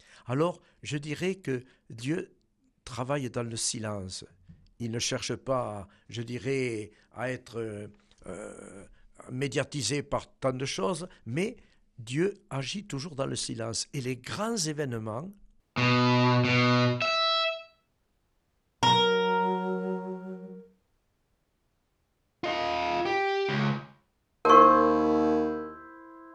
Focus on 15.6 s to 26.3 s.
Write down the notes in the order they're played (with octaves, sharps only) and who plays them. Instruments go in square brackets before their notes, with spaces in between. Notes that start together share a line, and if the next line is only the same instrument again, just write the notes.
[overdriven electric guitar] B2
B2
E5
[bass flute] F#3 [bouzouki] A#4
[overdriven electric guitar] F4 D#5
G4
C#2
[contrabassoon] D#2 [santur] E4 C5 [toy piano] A#4 C#6